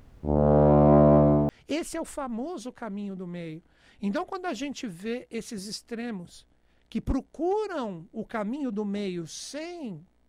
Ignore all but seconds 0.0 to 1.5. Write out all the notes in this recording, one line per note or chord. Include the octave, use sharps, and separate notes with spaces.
D2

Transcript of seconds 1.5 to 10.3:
Esse é o famoso caminho do meio. Então, quando a gente vê esses extremos que procuram o caminho do meio sem